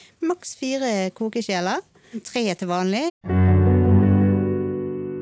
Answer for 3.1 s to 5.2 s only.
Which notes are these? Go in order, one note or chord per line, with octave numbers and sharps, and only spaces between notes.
F#2 F#4
D3
B3
G2 B3
F#4
F#4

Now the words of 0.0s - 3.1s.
maks fire kokekjeler. Tre til vanlig.